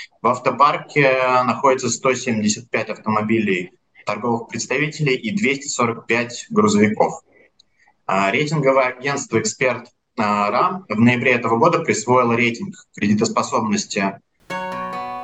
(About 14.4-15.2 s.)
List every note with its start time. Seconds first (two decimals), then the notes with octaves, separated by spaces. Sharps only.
14.50 F#3 C#5
14.72 B2
14.93 B3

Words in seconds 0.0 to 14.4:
В автопарке находится 175 автомобилей торговых представителей и 245 грузовиков. А, рейтинговое агентство «Эксперт РАМ» в ноябре этого года присвоило рейтинг кредитоспособности